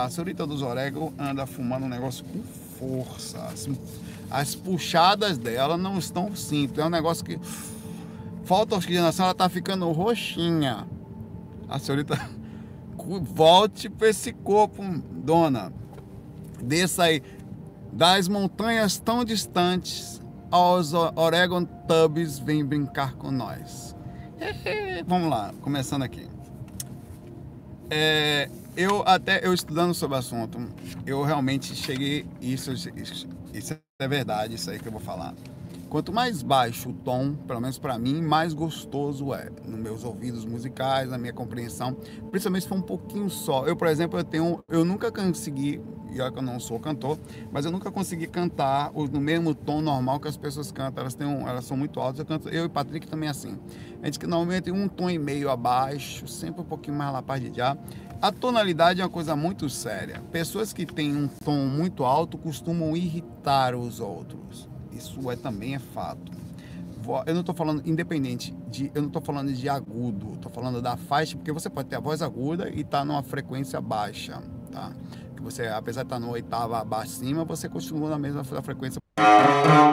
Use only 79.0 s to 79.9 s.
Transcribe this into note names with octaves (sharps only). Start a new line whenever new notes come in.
G#2
C3
C#3
D#3
D3